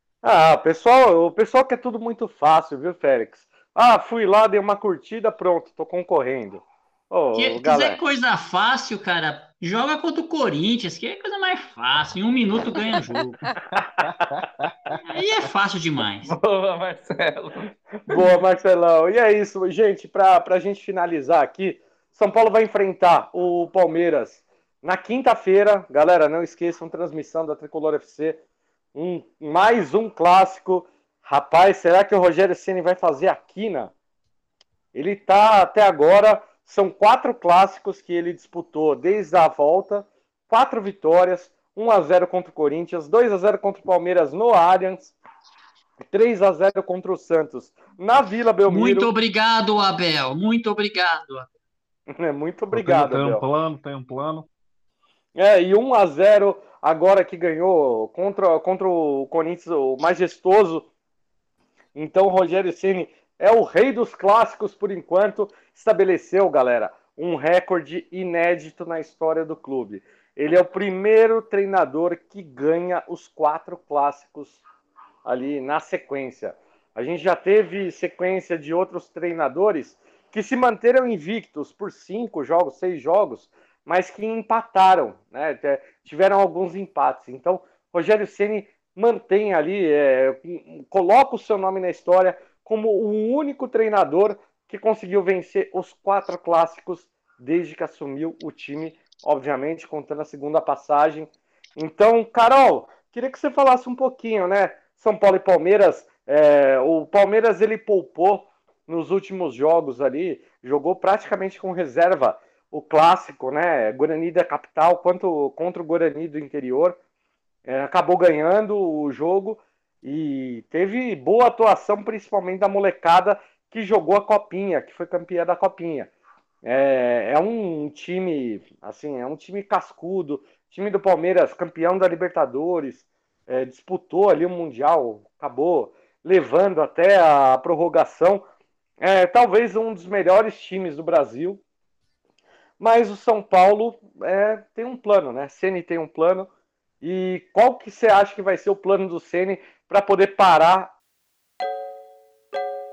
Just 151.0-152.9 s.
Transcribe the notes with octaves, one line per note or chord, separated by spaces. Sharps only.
A4 C#5 F#5
G#4 C#5 F#5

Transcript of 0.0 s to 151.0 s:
Ah, pessoal, o pessoal quer tudo muito fácil, viu, Félix? Ah, fui lá, dei uma curtida, pronto, tô concorrendo. Oh, que, quiser coisa fácil, cara, joga contra o Corinthians, que é coisa mais fácil. Em um minuto ganha jogo. Aí é fácil demais. Boa, Marcelo. Boa, Marcelão. E é isso, gente. Para a gente finalizar aqui, São Paulo vai enfrentar o Palmeiras na quinta-feira, galera, não esqueçam, transmissão da Tricolor FC. Um, mais um clássico. Rapaz, será que o Rogério Ceni vai fazer a quina? Ele tá até agora. São quatro clássicos que ele disputou desde a volta. Quatro vitórias. 1 a 0 contra o Corinthians, 2 a 0 contra o Palmeiras no Allianz, 3 a 0 contra o Santos na Vila Belmiro. Muito obrigado, Abel. Muito obrigado. É, muito obrigado, tem, tem um plano, tem um plano. É, e 1 a 0 agora que ganhou contra, contra o Corinthians, o majestoso. Então Rogério Ceni é o rei dos clássicos por enquanto. Estabeleceu, galera, um recorde inédito na história do clube. Ele é o primeiro treinador que ganha os quatro clássicos ali na sequência. A gente já teve sequência de outros treinadores que se manteram invictos por cinco jogos, seis jogos, mas que empataram, né? Tiveram alguns empates. Então, Rogério Ceni mantém ali, é, coloca o seu nome na história como o único treinador que conseguiu vencer os quatro clássicos desde que assumiu o time, obviamente contando a segunda passagem. Então, Carol, queria que você falasse um pouquinho, né? São Paulo e Palmeiras. É, o Palmeiras ele poupou nos últimos jogos ali, jogou praticamente com reserva o clássico, né? Guarani da capital quanto contra o Guarani do interior. É, acabou ganhando o jogo e teve boa atuação, principalmente da molecada que jogou a Copinha, que foi campeã da Copinha. É, é um time, assim, é um time cascudo, time do Palmeiras, campeão da Libertadores, é, disputou ali o Mundial, acabou levando até a prorrogação. É, talvez um dos melhores times do Brasil, mas o São Paulo é, tem um plano, né? Ceni tem um plano. E qual que você acha que vai ser o plano do Ceni para poder parar